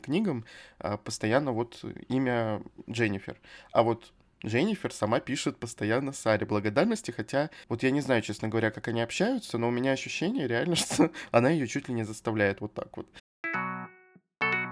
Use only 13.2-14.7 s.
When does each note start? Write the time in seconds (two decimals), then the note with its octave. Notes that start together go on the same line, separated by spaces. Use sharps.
13.44 E4
13.54 B2 F#3 F#4
14.41 B2 F#3 A4
14.52 F#4